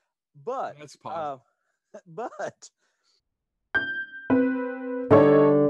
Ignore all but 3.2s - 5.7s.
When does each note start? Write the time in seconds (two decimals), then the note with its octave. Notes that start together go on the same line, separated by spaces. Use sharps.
3.75 G6
4.30 C4 B4
5.11 D3 G3 D#4 A4 C#5